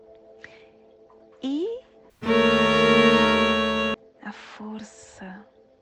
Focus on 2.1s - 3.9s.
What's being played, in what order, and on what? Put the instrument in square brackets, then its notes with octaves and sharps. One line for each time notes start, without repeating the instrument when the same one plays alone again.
[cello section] D#2 A#4 [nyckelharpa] A3 C#5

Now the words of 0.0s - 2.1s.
e